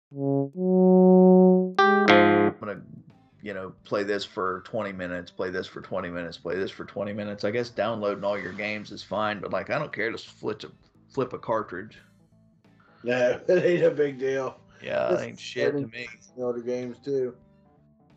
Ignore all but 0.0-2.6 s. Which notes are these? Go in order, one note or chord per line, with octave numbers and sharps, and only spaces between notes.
C#3
F#3
G#3 G4
G#2 F3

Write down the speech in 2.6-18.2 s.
gonna, you know, play this for 20 minutes, play this for 20 minutes, play this for 20 minutes. I guess downloading all your games is fine, but like, I don't care to flip a flip a cartridge. No, it ain't a big deal. Yeah, it ain't shit to me. Other games too.